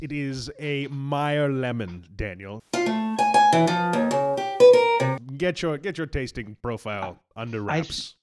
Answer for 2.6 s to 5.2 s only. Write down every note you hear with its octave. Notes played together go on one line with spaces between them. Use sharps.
F4
A3
G#5
G#5
E3
F3
D#2
C#3
G4
B4
A#4
C3